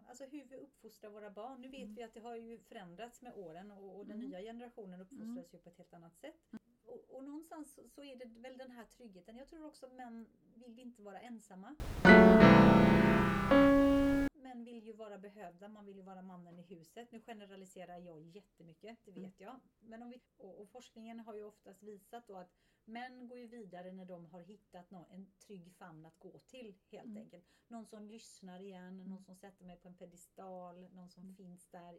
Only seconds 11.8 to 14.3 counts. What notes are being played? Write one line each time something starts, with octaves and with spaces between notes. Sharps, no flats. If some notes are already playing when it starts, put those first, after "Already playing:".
C#2 F#3 A3 F#6 B6
C3 E3 G3
C#4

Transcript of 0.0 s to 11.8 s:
Alltså hur vi uppfostrar våra barn. Nu vet vi att det har ju förändrats med åren och, och den Mm. nya generationen uppfostras ju på ett helt annat sätt. Och, och någonstans så- är det väl den här tryggheten. Jag tror också män vill inte vara ensamma.